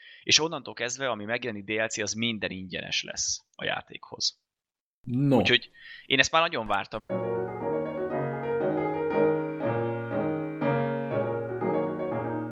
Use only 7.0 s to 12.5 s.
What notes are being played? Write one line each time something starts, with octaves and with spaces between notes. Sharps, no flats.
A#2 F#3 C#4 C#5
A#4
F#4
G#4
D#3 A#3 C#4 A#4
C#5
C#5
F#4
C#3 A#3 C#4 D#5
G#4
A#4
D#3 G#3 C#4 F#4
G#4
A#4
D#3 G#3 C#4 A#4
A#2 A#3 C#4
D#3 G#3 C#4
C#3 A#3 C#4 A#4
A#2 G#3 C#4 C#5
A#4
F#4
D#3 F#3 A#3 C#4 G#4
C#5
F#4
C#5
A#2 A#3 C#4 G#4
D#4